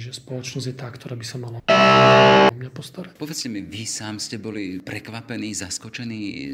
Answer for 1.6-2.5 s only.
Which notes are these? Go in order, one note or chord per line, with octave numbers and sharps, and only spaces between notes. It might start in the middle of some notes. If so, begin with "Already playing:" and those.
G3 E5